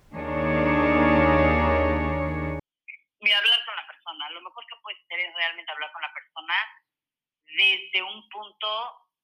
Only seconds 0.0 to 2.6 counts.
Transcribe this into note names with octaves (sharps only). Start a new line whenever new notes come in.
D#2 D#3 A#3 D4 G#4 C#5